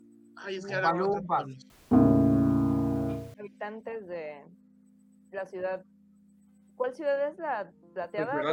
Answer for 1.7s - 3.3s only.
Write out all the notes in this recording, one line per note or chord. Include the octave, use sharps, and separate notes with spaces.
D#2 A2 C#3